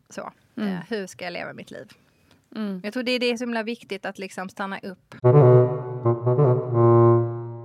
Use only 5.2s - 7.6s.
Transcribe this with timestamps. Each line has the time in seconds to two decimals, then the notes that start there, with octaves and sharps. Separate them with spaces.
5.24 B2
5.33 D3
5.41 B2
6.05 A#2
6.26 B2
6.38 D3
6.45 B2
6.66 A#2